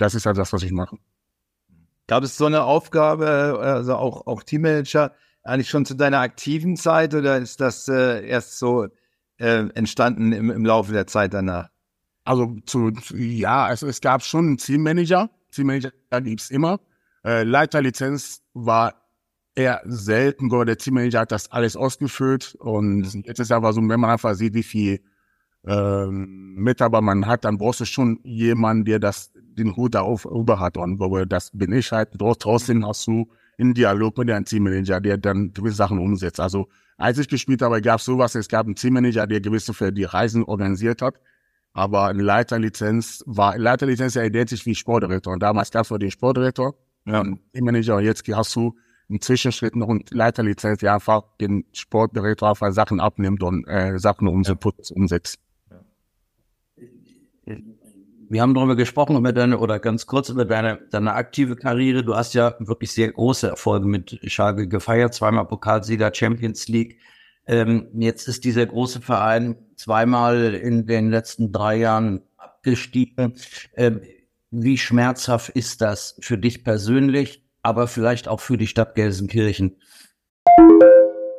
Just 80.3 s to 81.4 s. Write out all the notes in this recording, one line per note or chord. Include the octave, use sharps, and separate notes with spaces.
F5
E4
G#4
C5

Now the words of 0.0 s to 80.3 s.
Das ist halt das, was ich mache. Gab es so eine Aufgabe, also auch, auch Teammanager, eigentlich schon zu deiner aktiven Zeit oder ist das äh, erst so äh, entstanden im, im Laufe der Zeit danach? Also zu, ja, also es gab schon einen Teammanager. Teammanager gibt's immer. Äh, Leiterlizenz war eher selten, aber der Teammanager hat das alles ausgefüllt und jetzt ist aber so, wenn man einfach sieht, wie viel ähm, Mitarbeiter man hat, dann brauchst du schon jemanden, der das den Hut auf, über hat. Und das bin ich halt. Trotzdem hast du einen Dialog mit deinem Teammanager, der dann gewisse Sachen umsetzt. Also als ich gespielt habe, gab es sowas, es gab einen Teammanager, der gewisse für die Reisen organisiert hat. Aber eine Leiterlizenz war, Leiterlizenz ja identisch wie Sportdirektor. Und damals gab es den Sportdirektor, ja. Teammanager, und jetzt hast du einen Zwischenschritt noch eine Leiterlizenz, der einfach den Sportdirektor einfach Sachen abnimmt und äh, Sachen umsetzt wir haben darüber gesprochen, über deine, oder ganz kurz über deine, deine aktive Karriere. Du hast ja wirklich sehr große Erfolge mit Schalke gefeiert, zweimal Pokalsieger, Champions League. Ähm, jetzt ist dieser große Verein zweimal in den letzten drei Jahren abgestiegen. Ähm, wie schmerzhaft ist das für dich persönlich, aber vielleicht auch für die Stadt Gelsenkirchen?